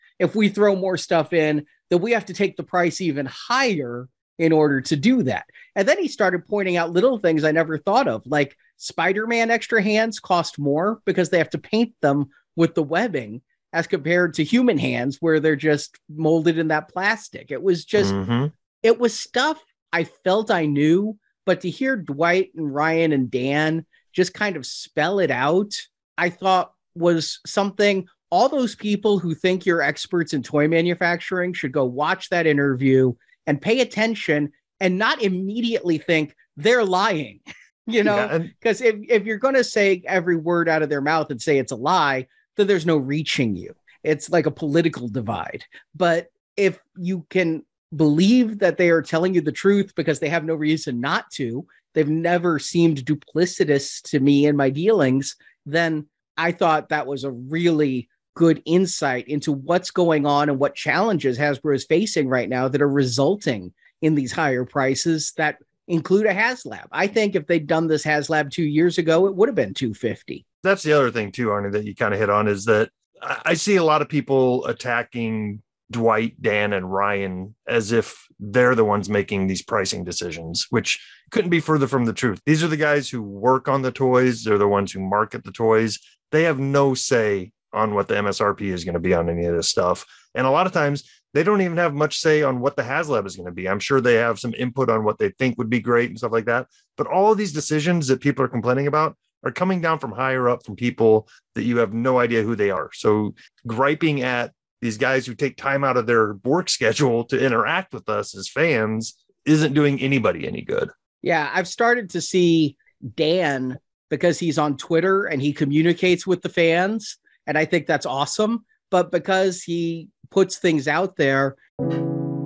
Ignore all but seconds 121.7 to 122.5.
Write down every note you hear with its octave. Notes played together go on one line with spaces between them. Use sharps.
C#3 E3 B3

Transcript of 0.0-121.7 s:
If we throw more stuff in, then we have to take the price even higher in order to do that. And then he started pointing out little things I never thought of, like Spider Man extra hands cost more because they have to paint them with the webbing as compared to human hands where they're just molded in that plastic. It was just, Mhm. it was stuff I felt I knew, but to hear Dwight and Ryan and Dan just kind of spell it out, I thought was something all those people who think you're experts in toy manufacturing should go watch that interview and pay attention and not immediately think they're lying. you know, Yeah, and because if, if you're going to say every word out of their mouth and say it's a lie, then there's no reaching you. It's like a political divide. But if you can believe that they are telling you the truth because they have no reason not to, they've never seemed duplicitous to me in my dealings, then I thought that was a really good insight into what's going on and what challenges Hasbro is facing right now that are resulting in these higher prices that include a HasLab. I think if they'd done this HasLab two years ago, it would have been 250. that's the other thing too, Arnie, that you kind of hit on is that I, see a lot of people attacking Dwight, Dan, and Ryan as if they're the ones making these pricing decisions, which couldn't be further from the truth. These are the guys who work on the toys, they're the ones who market the toys. They have no say on what the MSRP is going to be on any of this stuff. And a lot of times they don't even have much say on what the HasLab is going to be. I'm sure they have some input on what they think would be great and stuff like that. But all of these decisions that people are complaining about are coming down from higher up from people that you have no idea who they are. So griping at these guys who take time out of their work schedule to interact with us as fans isn't doing anybody any good. Yeah, I've started to see Dan because he's on Twitter and he communicates with the fans. And I think that's awesome. But because he puts things out there,